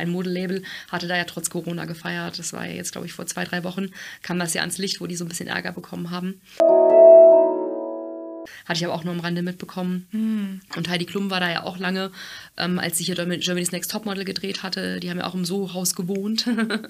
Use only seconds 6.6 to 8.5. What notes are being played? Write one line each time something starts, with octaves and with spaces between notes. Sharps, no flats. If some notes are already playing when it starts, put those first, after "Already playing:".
Already playing: B3 E4 C#5 D#5
F#3
A3 E5
C#4
D#4